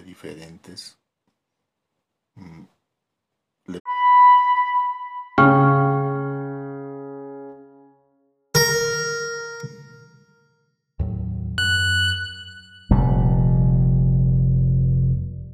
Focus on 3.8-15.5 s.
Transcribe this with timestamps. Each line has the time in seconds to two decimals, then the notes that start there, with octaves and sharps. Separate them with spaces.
3.89 B5
5.38 C#3 G5 C#6 F6
8.55 A#4
10.99 D#2 A2 F#3
11.58 F#2 F#6
12.91 F1 A#2 G3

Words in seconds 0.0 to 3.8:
diferentes. Mm, le